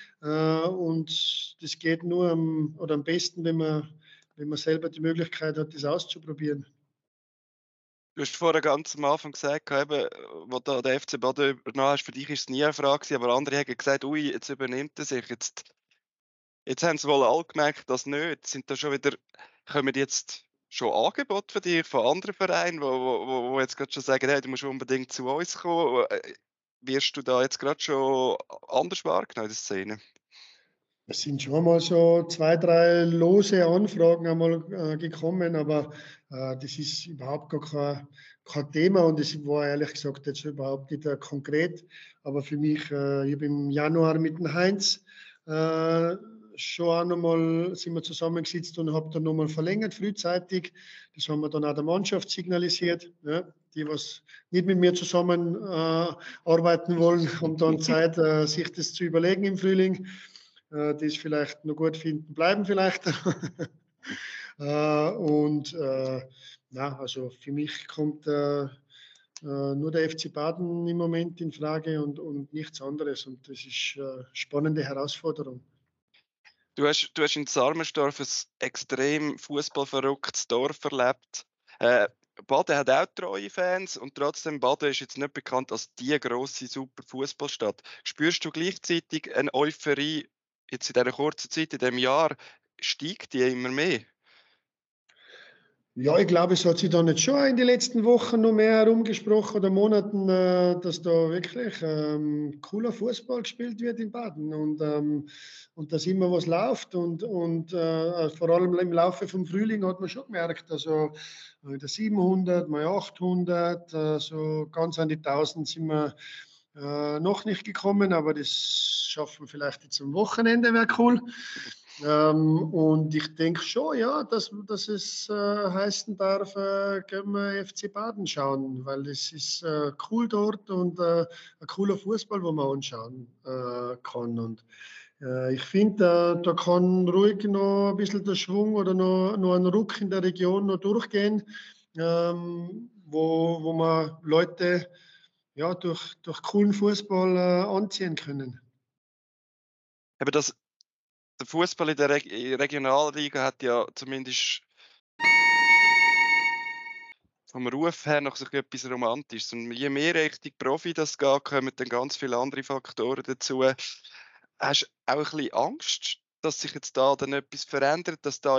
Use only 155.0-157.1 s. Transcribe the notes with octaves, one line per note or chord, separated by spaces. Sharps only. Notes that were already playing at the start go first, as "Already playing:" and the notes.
A#5 C#7